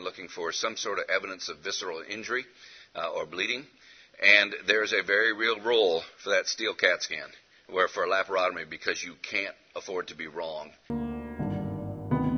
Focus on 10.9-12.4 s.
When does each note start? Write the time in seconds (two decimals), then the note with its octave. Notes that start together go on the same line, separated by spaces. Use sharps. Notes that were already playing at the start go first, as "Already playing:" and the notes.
Already playing: D2 D3 A#3
11.39 G#1 G2 D3
12.11 D2 C3 D#3 B3